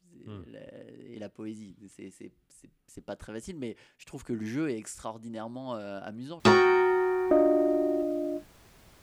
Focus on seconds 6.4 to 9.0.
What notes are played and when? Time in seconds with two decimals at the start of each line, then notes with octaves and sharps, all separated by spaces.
6.45 F#4 G5 A#5 D#6 F6 A6
7.31 D4 F4 D#5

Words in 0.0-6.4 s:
hmm. et la poésie. C'est pas très facile, mais je trouve que le jeu est extraordinairement amusant.